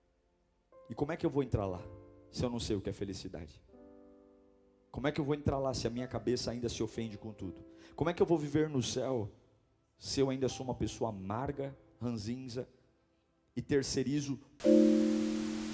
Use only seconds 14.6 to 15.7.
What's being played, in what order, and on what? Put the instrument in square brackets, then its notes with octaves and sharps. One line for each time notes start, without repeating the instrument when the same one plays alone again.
[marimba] A3 D#4 F4 C5 D5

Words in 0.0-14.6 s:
E como é que eu vou entrar lá se eu não sei o que é felicidade? Como é que eu vou entrar lá se a minha cabeça ainda se ofende com tudo? Como é que eu vou viver no céu se eu ainda sou uma pessoa amarga, ranzinza e terceirizo